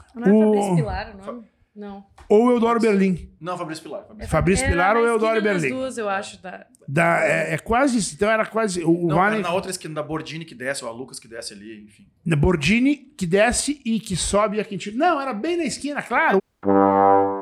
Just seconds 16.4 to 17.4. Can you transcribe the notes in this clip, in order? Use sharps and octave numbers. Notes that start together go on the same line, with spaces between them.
G2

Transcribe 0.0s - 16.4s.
Não é O- Fabrício Pilar o nome? Não. Ou Eudoro Berlim. Não, Fabrício Pilar. Fabrício. Fabrício Era Pilar ou Eudoro Berlim? duas, eu acho. Da... Da, é, é quase. isso. Então era quase. O, o Não, Vale. na outra esquina da Bordini que desce, ou a Lucas que desce ali, enfim. na Bordini, que desce e que sobe a Quintino. Não, era bem na esquina, claro.